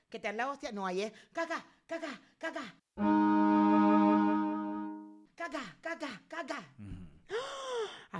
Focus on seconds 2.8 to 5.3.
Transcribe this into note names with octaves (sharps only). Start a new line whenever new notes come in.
G#3 D#4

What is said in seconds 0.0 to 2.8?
que te dan la hostia, no, ahí es caca, caca, caca,